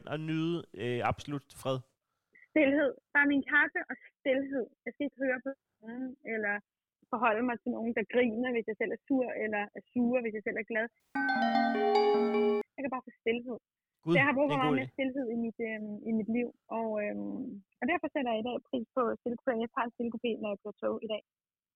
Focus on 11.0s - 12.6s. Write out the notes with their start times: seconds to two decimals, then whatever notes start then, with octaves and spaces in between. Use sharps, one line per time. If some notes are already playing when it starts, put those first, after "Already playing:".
11.15 C#4 G#5
11.29 G5
11.36 A#3
11.42 F5
11.55 C#4 G5
11.75 G#4
11.95 G#4 G#5
12.14 A#3
12.34 G#4